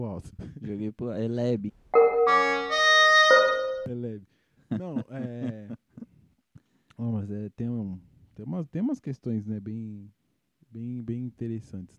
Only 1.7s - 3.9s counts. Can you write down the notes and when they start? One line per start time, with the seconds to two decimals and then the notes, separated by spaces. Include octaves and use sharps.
1.94 A#4 F#5
2.27 C#4 D6
2.71 D#5
3.31 C5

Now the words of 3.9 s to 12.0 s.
É leve. Não, é. Não, mas é, tem, um, tem, umas, tem umas questões, né, bem, bem, bem interessantes,